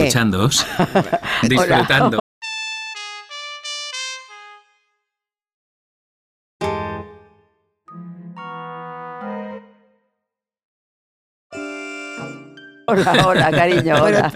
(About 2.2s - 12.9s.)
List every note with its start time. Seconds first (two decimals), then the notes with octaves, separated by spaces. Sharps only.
2.43 A5
2.95 G#4
3.30 D5
3.64 D5
3.93 C5
4.29 G#4
6.61 E2 G2 G3 G#3 G4 A4
7.88 E3 F3 G#3 D#6
8.37 E3 B3 A#5 C#6 F6
9.21 G#3 A#4 C5 D#5 G5 B5 F6
11.53 D4 G4 C5 D5 E5 F5 E7
12.18 C#3 E3 A#3
12.57 G6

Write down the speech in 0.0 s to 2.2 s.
escuchándoos, disfrutando.